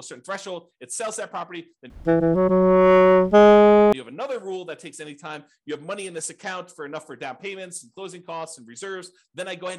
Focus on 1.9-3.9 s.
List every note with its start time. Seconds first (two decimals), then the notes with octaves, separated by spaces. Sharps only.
2.07 E3
2.21 E3
2.35 F#3
2.49 F#3
3.33 G#3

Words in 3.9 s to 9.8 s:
you have another rule that takes any time. You have money in this account for enough for down payments and closing costs and reserves. Then I go ahead